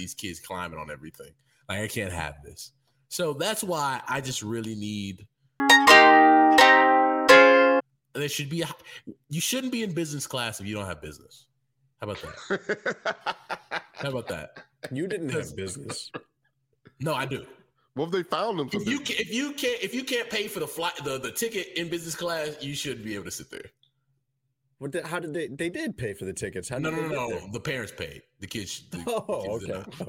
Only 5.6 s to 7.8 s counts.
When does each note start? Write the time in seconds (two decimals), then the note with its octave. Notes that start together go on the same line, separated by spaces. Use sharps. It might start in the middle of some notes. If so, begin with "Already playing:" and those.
Already playing: C#4 G#4
5.70 A#5
5.87 A#3 D#4 G4 C6
6.58 C4 D#4 G4 A#5
7.29 C#4 F4 G#4 C5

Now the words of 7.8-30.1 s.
There should be. A, you shouldn't be in business class if you don't have business. How about that? How about that? You didn't have business. No, I do. What if they found him for If you can, if you can't if you can't pay for the flight the, the ticket in business class, you should be able to sit there. What? Did, how did they? They did pay for the tickets. How No, did no, they no, get no. there? The parents paid. The kids. The, Oh, the kids did okay, not.